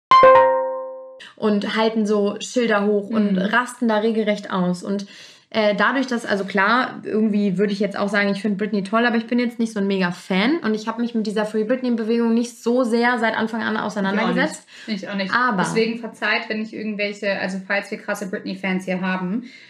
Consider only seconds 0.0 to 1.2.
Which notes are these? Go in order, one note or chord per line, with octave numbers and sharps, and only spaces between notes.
C6
C5
A#5